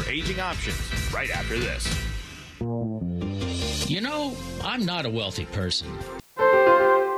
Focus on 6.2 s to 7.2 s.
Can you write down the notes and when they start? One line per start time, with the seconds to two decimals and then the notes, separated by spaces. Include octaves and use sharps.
6.39 A4 C5
6.53 G4
6.67 F4
6.80 G4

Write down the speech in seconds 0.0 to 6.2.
aging options right after this. You know, I'm not a wealthy person,